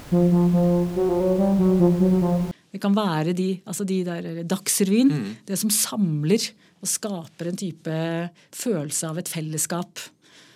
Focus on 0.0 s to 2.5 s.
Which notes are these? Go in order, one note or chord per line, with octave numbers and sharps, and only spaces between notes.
F3
F3
F3
F#3
F3
F#3
G3
F#3
F3
F#3
F#3
F3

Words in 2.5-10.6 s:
Det kan være de, altså de der Dagsrevyen. Mm. Det som samler og skaper en type følelse av et fellesskap.